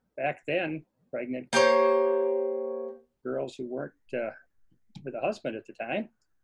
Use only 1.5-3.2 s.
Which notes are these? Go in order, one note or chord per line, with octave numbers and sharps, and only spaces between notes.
A#3 G4 C5 C#5